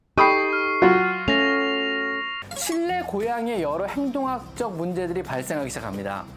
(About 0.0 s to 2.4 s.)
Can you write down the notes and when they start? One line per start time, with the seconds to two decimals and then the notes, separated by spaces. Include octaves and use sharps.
0.18 D#4 G4 A4 G5 B5 C#6 D#6 C7
0.53 F6
0.82 F#3 F4 F#4
1.28 A3 C#4 A#6 F7